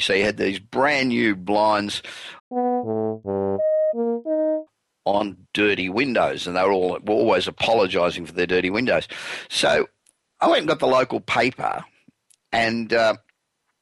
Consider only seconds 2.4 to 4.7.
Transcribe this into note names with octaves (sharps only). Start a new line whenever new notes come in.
B3
A2
G2
D#5
A#3
D#4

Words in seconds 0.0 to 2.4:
So you had these brand new blinds